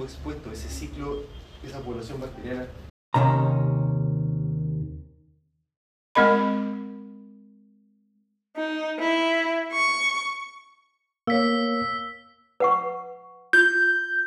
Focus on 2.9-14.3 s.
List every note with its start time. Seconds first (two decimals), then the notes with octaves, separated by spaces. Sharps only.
3.14 D#2 C3 D#3 C#4 A#5
6.15 G#3 C4 A#4 D#5 B5
8.57 D#4
8.99 E4
9.72 C#6
11.27 A#3 C#5 E6 B6
12.60 B4 F#5 C#6
13.53 F4 G6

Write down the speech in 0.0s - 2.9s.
expuesto ese ciclo, esa población bacteriana